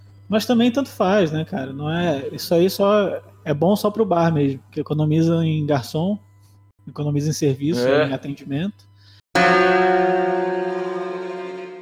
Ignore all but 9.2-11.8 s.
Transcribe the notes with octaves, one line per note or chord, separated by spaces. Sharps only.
F3 F#3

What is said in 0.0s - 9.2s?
Mas também tanto faz, né, cara? Não é. Isso aí só é bom só pro bar mesmo, que economiza em garçom, economiza em serviço, É. em atendimento